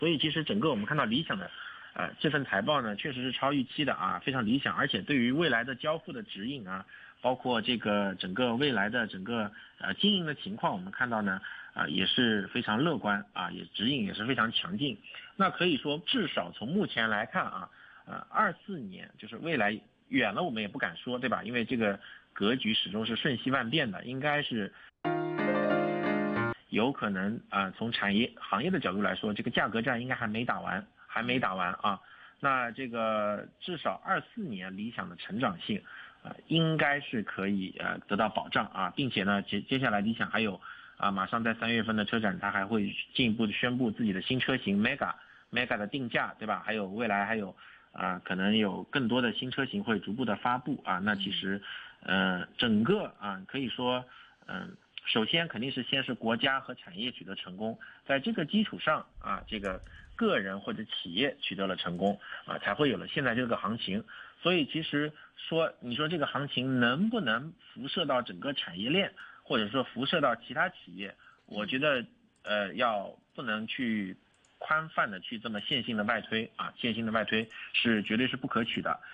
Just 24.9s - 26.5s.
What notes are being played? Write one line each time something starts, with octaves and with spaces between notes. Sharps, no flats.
D#3 F4 F5
G#3 D4
C5
D5
D#5
D#3 F4 F5
G#3 D4
A#2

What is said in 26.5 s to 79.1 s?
有可能啊，从产业行业的角度来说，这个价格战应该还没打完，还没打完啊。那这个至少二四年理想的成长性。啊，应该是可以呃得到保障啊，并且呢接接下来理想还有 啊，马上在三月份的车展，它还会进一步的宣布自己的新车型 Mega Mega 的定价，对吧？还有未来还有啊，可能有更多的新车型会逐步的发布啊。那其实，呃，整个啊可以说，嗯，首先肯定是先是国家和产业取得成功，在这个基础上啊，这个个人或者企业取得了成功啊，才会有了现在这个行情。所以其实说，你说这个行情能不能辐射到整个产业链，或者说辐射到其他企业？我觉得，呃，要不能去宽泛的去这么线性的外推啊，线性的外推是绝对是不可取的。